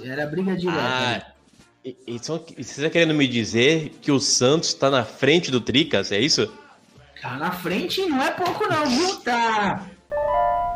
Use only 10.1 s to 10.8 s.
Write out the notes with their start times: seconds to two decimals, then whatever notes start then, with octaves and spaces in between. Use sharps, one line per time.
10.12 D5
10.17 A5
10.23 D#5
10.28 B5
10.34 F5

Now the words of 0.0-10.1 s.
Era briga direta. né? Ah, e, e só- e você tá querendo me dizer que o Santos tá na frente do Tricas, é isso? Tá na frente não é pouco não, viu? Tá